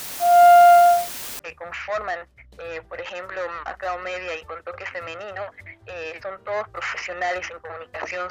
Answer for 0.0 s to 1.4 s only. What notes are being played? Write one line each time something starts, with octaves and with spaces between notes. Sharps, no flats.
F5